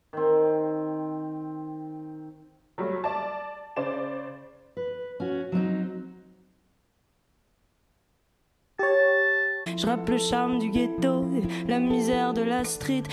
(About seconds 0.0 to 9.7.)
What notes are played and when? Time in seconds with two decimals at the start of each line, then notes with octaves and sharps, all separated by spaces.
0.13 D#3 C4
2.78 F#3 G3 A3
3.04 D5 A5
3.76 C#3 C5 D5 E7
4.77 B4
5.20 C#4 F#4
5.52 F#3 C4 D4 D#4
8.79 G4 C#5 A5